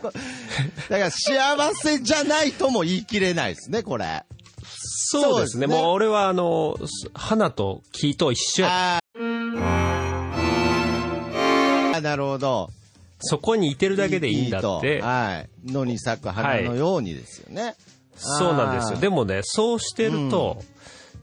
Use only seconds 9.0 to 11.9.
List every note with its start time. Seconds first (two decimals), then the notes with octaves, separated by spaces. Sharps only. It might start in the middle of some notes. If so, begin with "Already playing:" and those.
9.15 A#3
9.56 F2 C3 G#5
10.31 E2 A#2 F4 E5 A5
11.33 C#4 F4 G4 A4 C#5 D#5